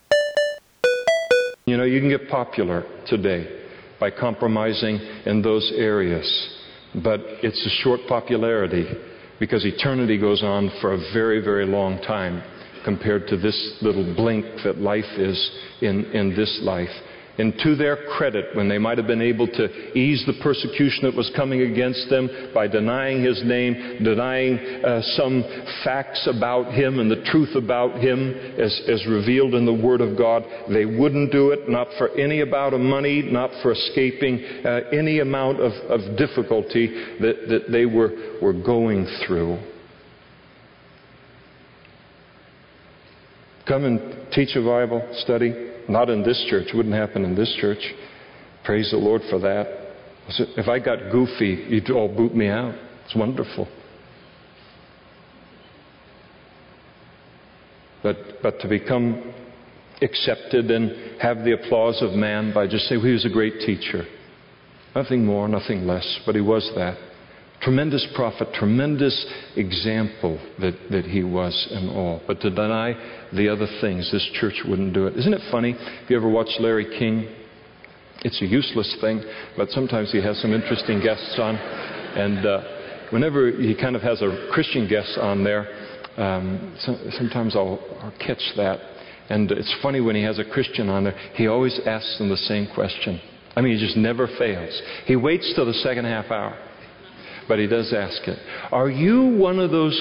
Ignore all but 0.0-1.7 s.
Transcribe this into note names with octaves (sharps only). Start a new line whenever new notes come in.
D5
D5
B4
E5
B4